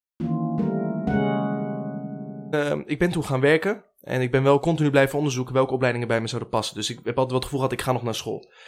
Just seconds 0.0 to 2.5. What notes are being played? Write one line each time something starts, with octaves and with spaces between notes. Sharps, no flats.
D#3 E3 A#3 C#4 F4
G3 A3 A#4
C#3 G3 G#3 C#4 A#4 F#5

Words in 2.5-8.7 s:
eh, ik ben toen gaan werken. En ik ben wel continu blijven onderzoeken welke opleidingen bij me zouden passen. Dus ik heb altijd wel het gevoel gehad, ik ga nog naar school.